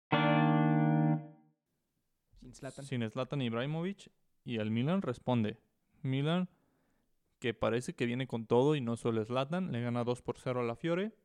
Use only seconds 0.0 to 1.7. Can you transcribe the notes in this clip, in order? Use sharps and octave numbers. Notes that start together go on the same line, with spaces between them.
D#3 A#3 D4 D5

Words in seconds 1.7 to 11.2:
Sin Zlatan. sin Zlatan Ibrahimovic y el Milan responde. Milan que parece que viene con todo y no solo Zlatan, le gana 2 por 0 a la Fiore.